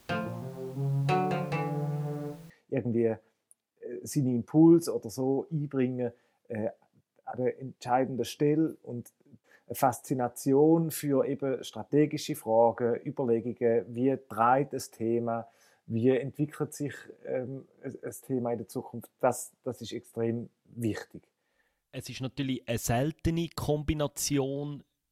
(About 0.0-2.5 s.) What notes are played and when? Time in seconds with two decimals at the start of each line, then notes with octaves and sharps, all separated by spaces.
0.09 A2 F3
0.26 A#2
0.42 C3
0.75 C#3
1.04 C#3
1.08 D3 F#3
1.31 F3
1.52 E3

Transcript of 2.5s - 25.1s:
irgendwie äh, seine Impulse oder so einbringen äh, an der entscheidenden Stelle und eine Faszination für eben strategische Fragen, Überlegungen, wie treibt das Thema, wie entwickelt sich ähm, das Thema in der Zukunft, das, das ist extrem wichtig. Es ist natürlich eine seltene Kombination